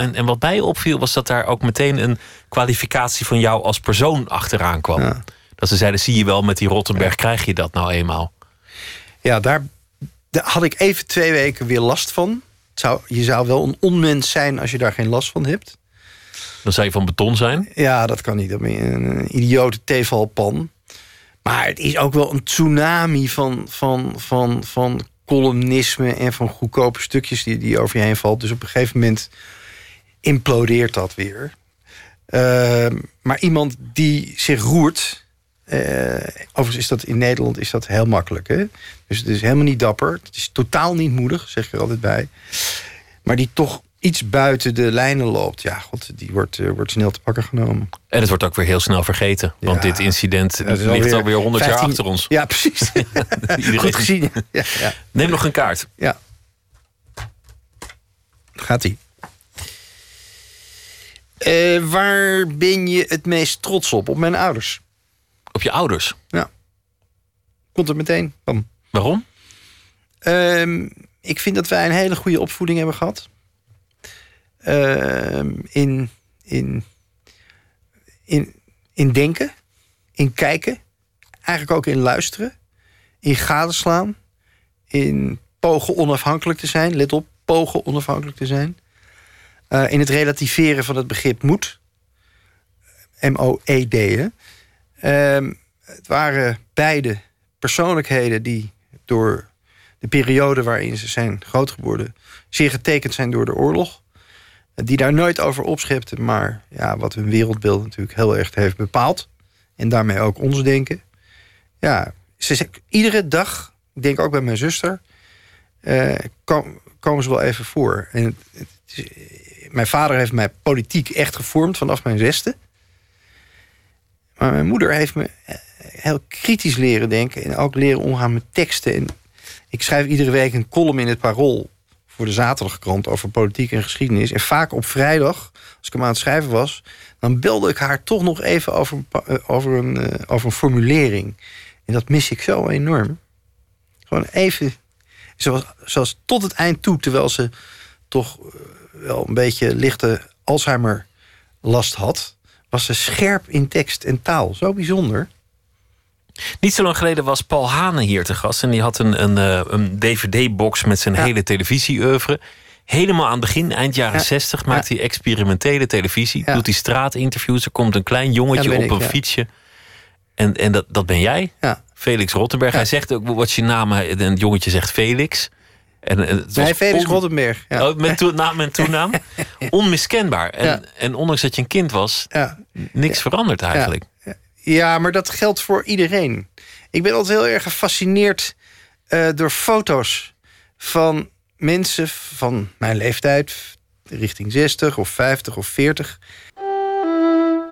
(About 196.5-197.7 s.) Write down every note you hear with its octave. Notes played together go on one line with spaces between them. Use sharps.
G4
E4